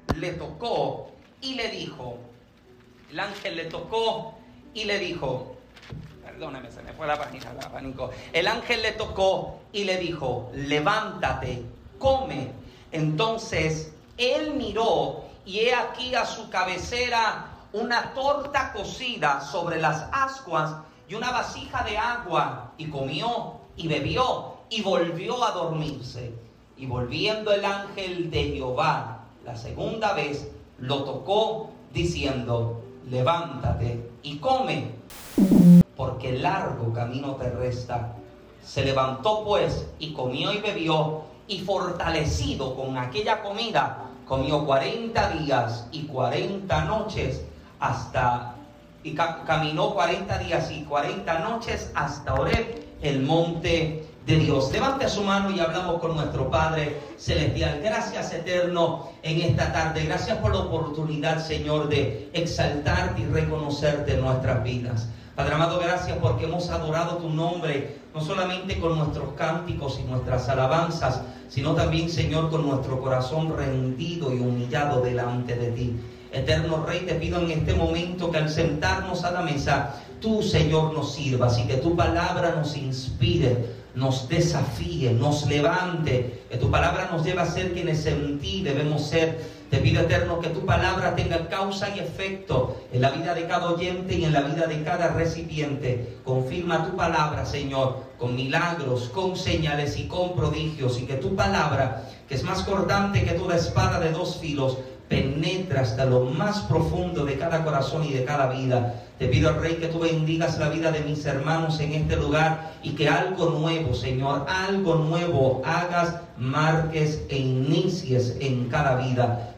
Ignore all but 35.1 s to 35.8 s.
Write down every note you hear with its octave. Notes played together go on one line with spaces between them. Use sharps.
F#3
F#3
F3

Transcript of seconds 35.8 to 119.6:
porque largo camino te resta. Se levantó pues y comió y bebió, y fortalecido con aquella comida, comió 40 días y 40 noches hasta y caminó 40 días y 40 noches hasta Oreb, el monte de Dios. Levante su mano y hablamos con nuestro Padre Celestial. Gracias eterno en esta tarde. Gracias por la oportunidad, Señor, de exaltarte y reconocerte en nuestras vidas. Padre amado, gracias porque hemos adorado tu nombre, no solamente con nuestros cánticos y nuestras alabanzas, sino también, Señor, con nuestro corazón rendido y humillado delante de ti. Eterno Rey, te pido en este momento que al sentarnos a la mesa, tú, Señor, nos sirvas y que tu palabra nos inspire, nos desafíe, nos levante, que tu palabra nos lleve a ser quienes en ti debemos ser. Te pido, Eterno, que tu palabra tenga causa y efecto en la vida de cada oyente y en la vida de cada recipiente. Confirma tu palabra, Señor, con milagros, con señales y con prodigios, y que tu palabra, que es más cortante que toda espada de dos filos, penetra hasta lo más profundo de cada corazón y de cada vida. Te pido, Rey, que tú bendigas la vida de mis hermanos en este lugar y que algo nuevo, Señor, algo nuevo hagas, marques e inicies en cada vida.